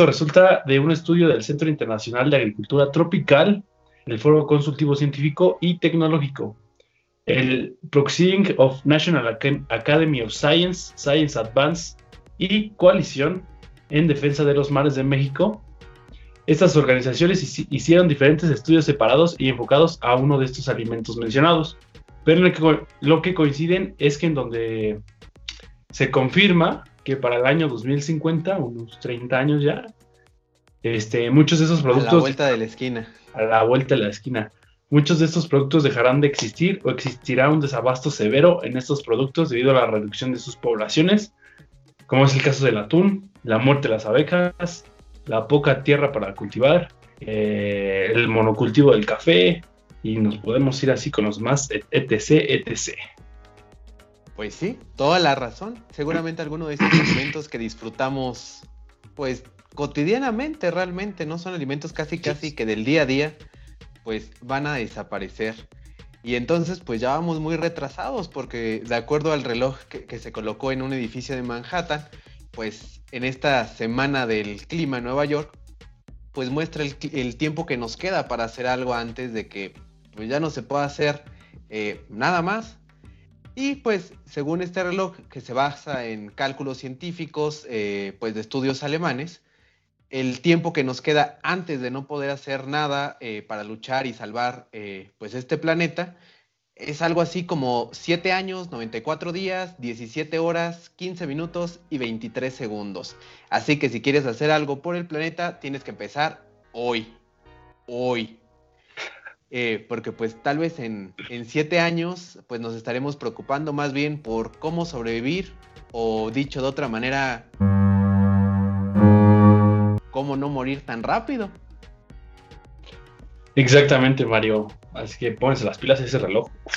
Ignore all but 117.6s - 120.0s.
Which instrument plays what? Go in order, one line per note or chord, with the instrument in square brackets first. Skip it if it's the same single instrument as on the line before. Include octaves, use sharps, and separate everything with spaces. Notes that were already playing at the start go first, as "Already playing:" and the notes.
Already playing: [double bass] G2
G#2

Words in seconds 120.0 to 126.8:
cómo no morir tan rápido. Exactamente, Mario. Así que pones las pilas ese reloj.